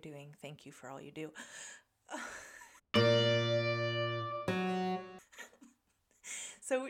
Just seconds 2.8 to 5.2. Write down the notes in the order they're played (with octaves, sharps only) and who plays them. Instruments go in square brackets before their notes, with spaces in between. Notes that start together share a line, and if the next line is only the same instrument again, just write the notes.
[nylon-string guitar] A#2 [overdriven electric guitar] D5
[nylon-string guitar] F#3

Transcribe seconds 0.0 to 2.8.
doing. Thank you for all you do.